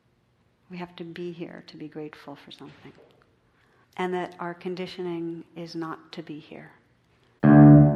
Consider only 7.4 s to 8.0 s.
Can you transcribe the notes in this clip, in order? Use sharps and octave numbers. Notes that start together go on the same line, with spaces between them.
D2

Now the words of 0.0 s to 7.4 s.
We have to be here to be grateful for something. And that our conditioning is not to be here